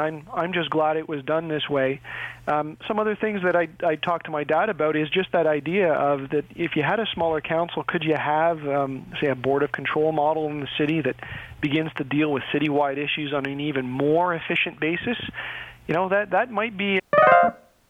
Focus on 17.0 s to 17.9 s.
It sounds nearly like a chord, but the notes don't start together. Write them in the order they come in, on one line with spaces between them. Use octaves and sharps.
D5 D#5 F#5 C5 F5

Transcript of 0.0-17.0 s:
I'm I'm just glad it was done this way. Um, some other things that I I talked to my dad about is just that idea of that if you had a smaller council, could you have um, say a board of control model in the city that begins to deal with citywide issues on an even more efficient basis? You know that that might be